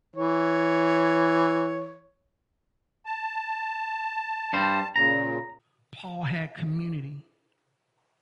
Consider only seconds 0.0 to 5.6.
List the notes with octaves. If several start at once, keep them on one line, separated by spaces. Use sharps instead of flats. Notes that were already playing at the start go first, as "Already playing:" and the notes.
E3 C#5
A5
G2 G3 C5
A#2 C#3 A#5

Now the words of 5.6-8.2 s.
Paul had community.